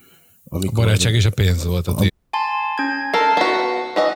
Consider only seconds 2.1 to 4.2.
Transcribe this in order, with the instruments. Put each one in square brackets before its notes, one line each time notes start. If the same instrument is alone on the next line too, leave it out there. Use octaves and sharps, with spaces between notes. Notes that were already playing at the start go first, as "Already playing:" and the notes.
[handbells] G#5 A5 C6
C#4 G#6
[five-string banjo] A4 A#4 [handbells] A5 C7
[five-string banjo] B3 F#4
E3 F#4 D#5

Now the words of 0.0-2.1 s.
amikor barátság és a pénz volt a, a téma.